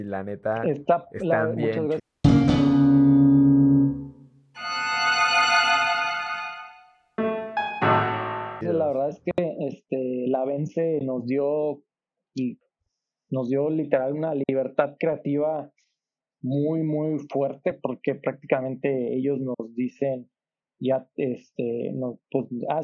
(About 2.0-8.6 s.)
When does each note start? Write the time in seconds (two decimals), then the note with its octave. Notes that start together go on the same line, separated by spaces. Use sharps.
2.24 C#3 A#3
2.48 D2 C#3 B3
4.59 F5 F#5 A5 D#6 F#6
7.18 A3
7.57 G#5
7.82 G#1 A2 F#3 F#4